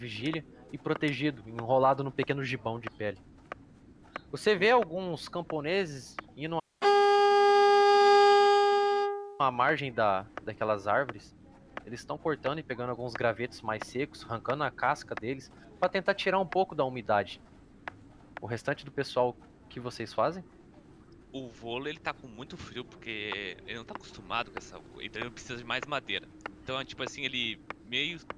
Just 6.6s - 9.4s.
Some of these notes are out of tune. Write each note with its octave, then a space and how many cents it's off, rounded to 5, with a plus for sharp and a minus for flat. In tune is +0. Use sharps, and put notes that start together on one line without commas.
G#4 -40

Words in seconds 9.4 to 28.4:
à margem da, daquelas árvores. Eles estão cortando e pegando alguns gravetos mais secos, arrancando a casca deles para tentar tirar um pouco da umidade. O restante do pessoal, que vocês fazem? O Volo ele tá com muito frio porque ele não tá acostumado com essa. Então ele precisa de mais madeira. Então, tipo assim, ele meio